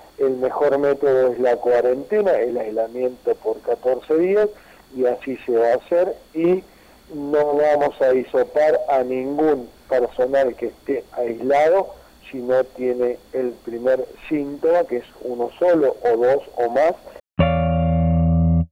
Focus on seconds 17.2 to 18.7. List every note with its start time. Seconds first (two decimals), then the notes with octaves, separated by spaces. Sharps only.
17.39 E2 C#5 D5 F5